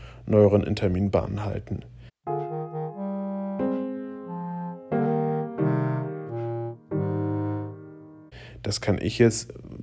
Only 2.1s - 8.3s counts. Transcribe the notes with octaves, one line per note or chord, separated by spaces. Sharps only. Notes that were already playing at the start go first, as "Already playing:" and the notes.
D3 F4 G#4
D#3
D#3
G3
G#3 C4
F3
D#3 G3 A#3
D3
D#3
C3 D#3 G3
A#2
G#2 D#3 G3